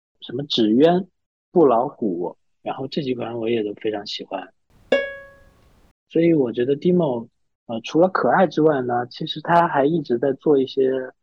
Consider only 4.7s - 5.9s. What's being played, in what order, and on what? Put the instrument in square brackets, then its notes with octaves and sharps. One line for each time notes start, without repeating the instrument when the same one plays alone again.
[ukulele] C#5